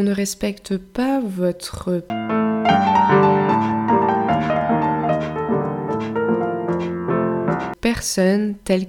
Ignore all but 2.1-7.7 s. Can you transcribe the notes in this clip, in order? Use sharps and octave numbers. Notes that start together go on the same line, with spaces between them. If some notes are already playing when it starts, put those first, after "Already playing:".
Already playing: A2 F5
A3
F5
G2 G5
A5
A#5
D3 G3
A5
A2 A5
A5
G3 A#3 A#5
A5
G5
D#2 F5
D#5
F5
D#3 A#3
A5
F5
D#2 D#5
A4
D3 G3 A#3
G4
A2 A4
A#4
F3 A#3
F5
F2
C3 F3 A3
C2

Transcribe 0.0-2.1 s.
ne respecte pas votre